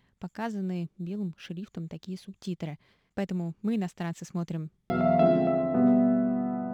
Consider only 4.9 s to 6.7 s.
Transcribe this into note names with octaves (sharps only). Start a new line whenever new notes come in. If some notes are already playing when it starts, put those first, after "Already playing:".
Already playing: E2 B2 F#3 B3 E5 F5
E5
D3 F3 G#3 C4 E5
E5
B2 G3 B3